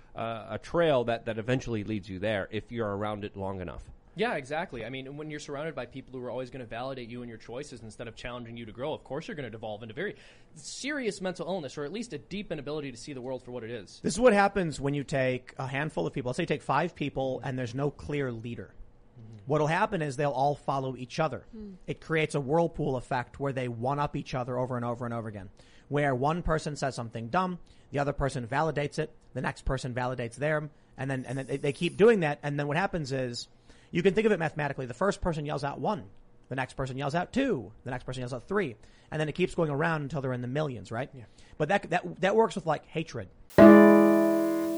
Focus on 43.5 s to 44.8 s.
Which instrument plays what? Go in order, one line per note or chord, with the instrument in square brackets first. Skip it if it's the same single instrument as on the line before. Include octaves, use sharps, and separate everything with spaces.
[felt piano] G#3 [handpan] E4 D5 [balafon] G#4 E5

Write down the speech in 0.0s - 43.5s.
uh, a trail that that eventually leads you there if you're around it long enough. Yeah, exactly. I mean, when you're surrounded by people who are always going to validate you and your choices instead of challenging you to grow, of course you're going to devolve into very serious mental illness or at least a deep inability to see the world for what it is. This is what happens when you take a handful of people. Let's say you take five people and there's no clear leader. Mm-hmm. What'll happen is they'll all follow each other. Hmm. It creates a whirlpool effect where they one up each other over and over and over again. Where one person says something dumb, the other person validates it, the next person validates them, and then, and then they, they keep doing that. And then what happens is, you can think of it mathematically. The first person yells out one. The next person yells out two. The next person yells out three. And then it keeps going around until they're in the millions, right? Yeah. But that, that, that works with like hatred.